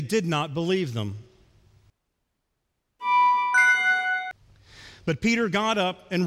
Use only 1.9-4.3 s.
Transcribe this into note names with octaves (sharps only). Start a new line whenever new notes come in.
B5 D6
F#5 F#6 C7